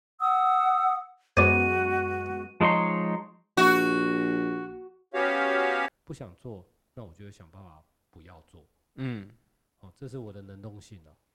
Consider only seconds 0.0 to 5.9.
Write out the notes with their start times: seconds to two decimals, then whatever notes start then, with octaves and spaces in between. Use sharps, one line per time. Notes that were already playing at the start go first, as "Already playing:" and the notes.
0.20 F#5 D#6 E6
1.37 F#2 G#3 B3 F#4 C5 D5 D#7
2.60 F3 G#3 D#4 C#5 C6
3.57 A#1 F#4
5.14 B3 C#4 F#4 G4 C#5 F5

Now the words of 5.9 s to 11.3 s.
不想做，那我就会想办法不要做。嗯，哦，这是我的能动性啊。